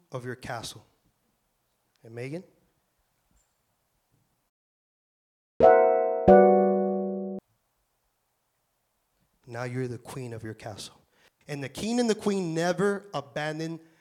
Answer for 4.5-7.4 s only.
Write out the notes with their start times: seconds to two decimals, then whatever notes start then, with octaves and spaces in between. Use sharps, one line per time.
5.60 A#4 C5 E5 F#5
6.28 G3 F#4 B4 D5 F#5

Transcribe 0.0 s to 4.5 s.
of your castle. And Megan,